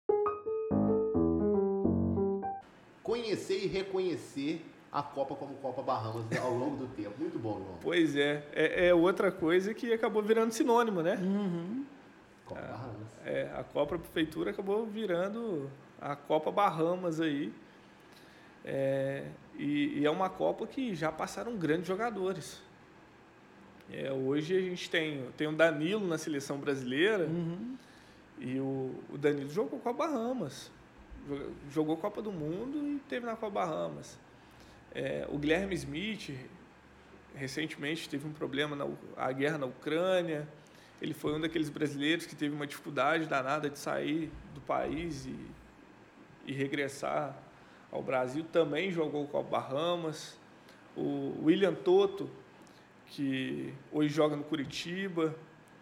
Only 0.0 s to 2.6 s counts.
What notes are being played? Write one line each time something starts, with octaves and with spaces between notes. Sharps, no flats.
G#4
D#6
A4
G#1
A4
E2
G#3
G3
F#1
G3
G5